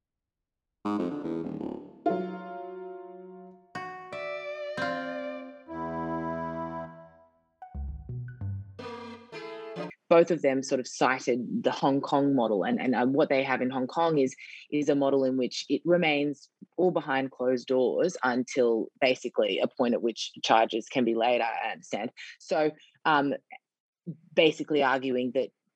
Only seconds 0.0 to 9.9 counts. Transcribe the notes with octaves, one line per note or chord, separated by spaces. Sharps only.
G#2
F2
D3
E2
D#1
D1
F#3 F4
F#4
D5 E5
C4 F4
E2 E4
F#5
C#2
G#1
B2
F#6
G2
A3 A#3
A3 E4 G#4
E3 C#4 D4